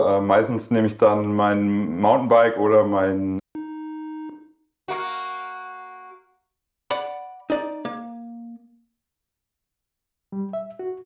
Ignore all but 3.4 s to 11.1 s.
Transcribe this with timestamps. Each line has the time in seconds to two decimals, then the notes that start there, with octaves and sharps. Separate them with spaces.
3.55 D#4
4.88 A#3 F#4
6.91 D5 F#5 B5
7.50 D#4 D5
7.85 A#3
10.32 G3
10.53 E5
10.79 F#4